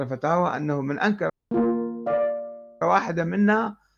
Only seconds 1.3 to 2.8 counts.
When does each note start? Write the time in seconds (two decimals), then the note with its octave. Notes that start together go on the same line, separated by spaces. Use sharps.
1.51 A#3 F4
2.06 D5 F5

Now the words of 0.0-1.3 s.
فتاوى أنه من أنكر